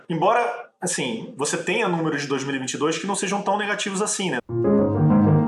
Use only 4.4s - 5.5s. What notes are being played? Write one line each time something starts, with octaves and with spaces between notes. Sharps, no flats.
A#2
G#3 C#4 G#4
G#2
D#3 A#3
G#2
D#3 A#3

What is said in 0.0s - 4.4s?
Embora assim, você tenha números de 2022 que não sejam tão negativos assim, né?